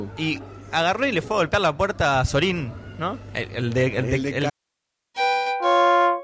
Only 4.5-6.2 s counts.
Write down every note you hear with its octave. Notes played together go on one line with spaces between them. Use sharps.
B4 G5
F4 C#5